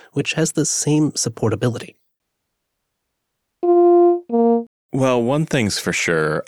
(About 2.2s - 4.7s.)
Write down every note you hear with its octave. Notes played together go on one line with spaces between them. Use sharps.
F4
A#3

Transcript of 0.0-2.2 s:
which has the same supportability.